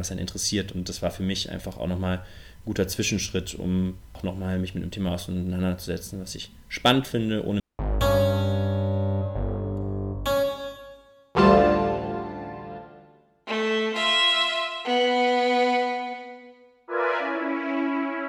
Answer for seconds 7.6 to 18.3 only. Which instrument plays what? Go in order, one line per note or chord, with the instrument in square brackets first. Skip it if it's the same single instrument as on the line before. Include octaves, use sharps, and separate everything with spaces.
[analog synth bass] G#1
[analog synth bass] G2 [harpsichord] C#4
[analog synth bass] G1
[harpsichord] C#4
[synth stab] A1 D2 D3 G3 F4 A5
[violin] A3
F4 E5
B3
[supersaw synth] F4 A#4 B4 D5 E5 G#5
C#4 E4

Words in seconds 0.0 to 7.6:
was einen interessiert. Und das war für mich einfach auch nochmal ein guter Zwischenschritt, um auch nochmal mich mit einem Thema auseinanderzusetzen, was ich spannend finde, ohne